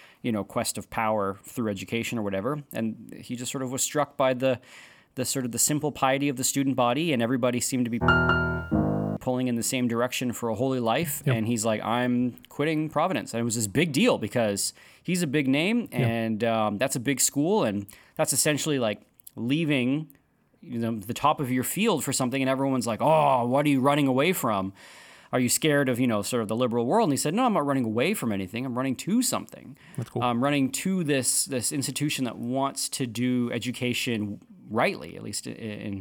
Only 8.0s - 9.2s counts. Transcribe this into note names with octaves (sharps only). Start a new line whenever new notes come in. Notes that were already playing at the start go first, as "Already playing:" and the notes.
Already playing: E2 B2
F6
F6
G#1 G#2 D#3